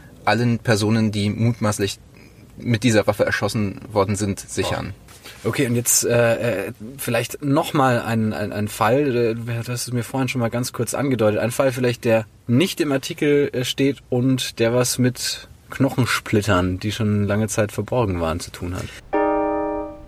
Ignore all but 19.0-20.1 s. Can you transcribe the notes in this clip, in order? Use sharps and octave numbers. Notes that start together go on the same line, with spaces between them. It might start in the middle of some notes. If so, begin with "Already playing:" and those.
D#4 G#4 D5 G5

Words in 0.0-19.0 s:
allen Personen, die mutmaßlich mit dieser Waffe erschossen worden sind, sichern. Okay, und jetzt äh, äh vielleicht nochmal ein, ein, ein Fall, du hast es mir vorhin schon mal ganz kurz angedeutet, ein Fall vielleicht, der nicht im Artikel äh, steht und der was mit Knochensplittern, die schon lange Zeit verborgen waren, zu tun hat.